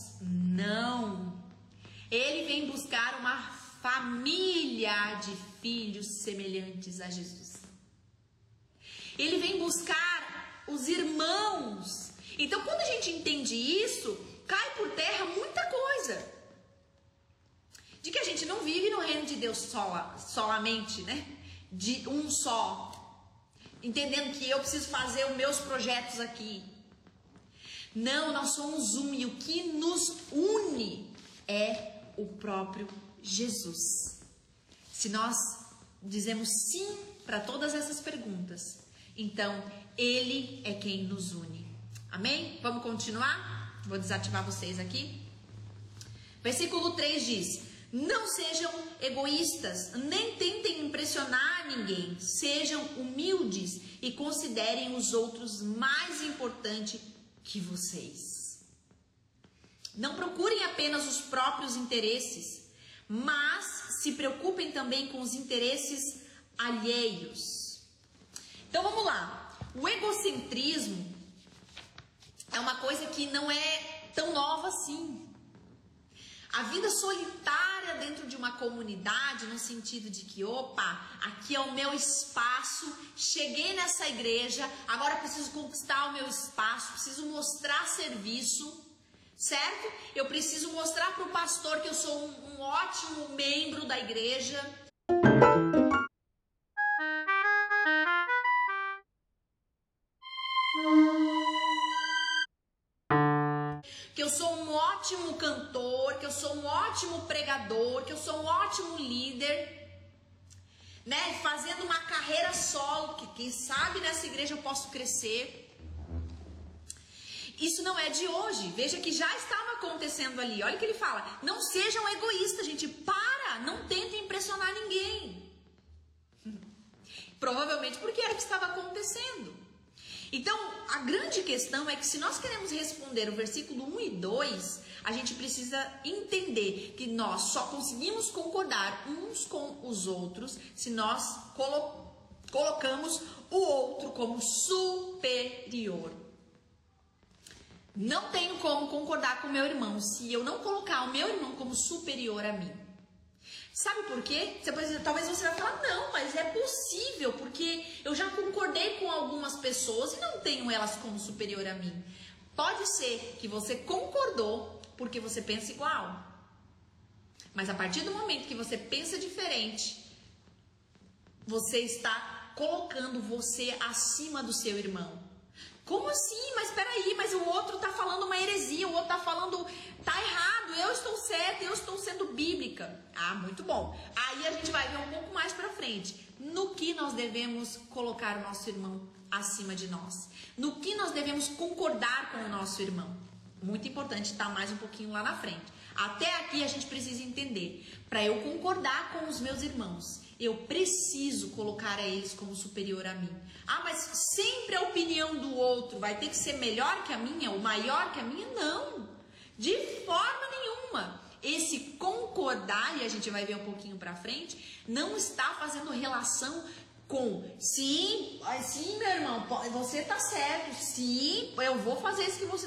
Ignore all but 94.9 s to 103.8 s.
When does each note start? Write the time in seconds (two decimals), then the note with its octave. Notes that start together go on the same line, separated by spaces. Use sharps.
95.09 F4
95.23 C2 C#3 A3 D#4 G6
95.41 A4 B4 D5 A5 E6
95.55 E3
95.73 C4 D#4
95.91 C#6 F6
96.77 G#5
96.99 D#4
97.27 G4
97.43 G#4
97.70 G#4
97.85 D#4
98.05 F4
98.28 B4
98.44 B5
98.68 G4
100.20 C6
100.73 D#4
101.13 B5
101.87 G6
103.10 D3